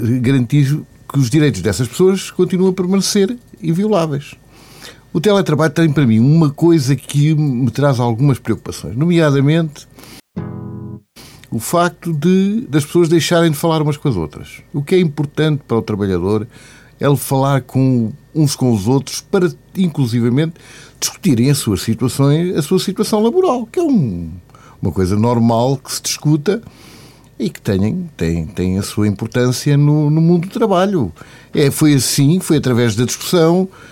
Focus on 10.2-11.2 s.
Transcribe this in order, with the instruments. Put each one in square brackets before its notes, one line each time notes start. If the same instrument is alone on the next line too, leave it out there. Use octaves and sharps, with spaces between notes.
[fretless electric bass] G2 B2 E3 G#3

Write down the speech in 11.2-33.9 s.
o facto de das pessoas deixarem de falar umas com as outras. O que é importante para o trabalhador é ele falar com uns com os outros para, inclusivamente, discutirem as suas situações, a sua situação laboral, que é um, uma coisa normal que se discuta e que tem, tem, tem a sua importância no, no mundo do trabalho. É, foi assim, foi através da discussão,